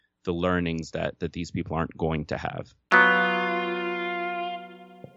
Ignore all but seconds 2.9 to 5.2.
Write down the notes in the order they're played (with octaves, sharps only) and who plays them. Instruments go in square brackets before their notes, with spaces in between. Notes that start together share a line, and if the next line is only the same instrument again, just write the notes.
[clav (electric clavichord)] F#3 B3 [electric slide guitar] F4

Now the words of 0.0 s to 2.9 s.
the learnings that that these people aren't going to have.